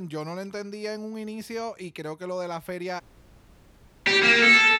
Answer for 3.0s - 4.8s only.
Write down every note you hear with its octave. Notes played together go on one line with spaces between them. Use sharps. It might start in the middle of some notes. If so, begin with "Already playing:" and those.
G4
A#3
A4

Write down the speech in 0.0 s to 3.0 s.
yo no lo entendía en un inicio y creo que lo de la feria,